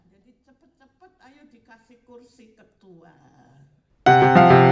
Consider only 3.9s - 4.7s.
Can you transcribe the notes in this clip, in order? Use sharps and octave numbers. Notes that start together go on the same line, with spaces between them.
C3 F#5
C3
F3 F5
C3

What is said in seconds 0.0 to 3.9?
Jadi cepet-cepet ayo dikasih kursi ketua.